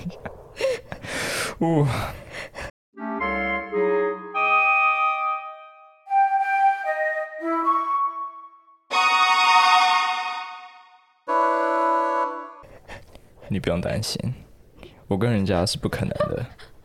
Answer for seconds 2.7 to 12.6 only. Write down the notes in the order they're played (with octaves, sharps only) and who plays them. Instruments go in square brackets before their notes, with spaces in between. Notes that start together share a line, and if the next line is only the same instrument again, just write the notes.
[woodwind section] A3 C#4 D4 G4
C2 A4 C#5 F5 C6
F#3 D#4 E4 G#4
D#5 G5 D6 D#6
[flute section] G5
G5
D#5
E4
C#6
[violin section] F#5 A#5 C#6 D#6
[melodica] D4 E4 B4 C#5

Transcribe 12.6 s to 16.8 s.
你不用担心，我跟人家是不可能的，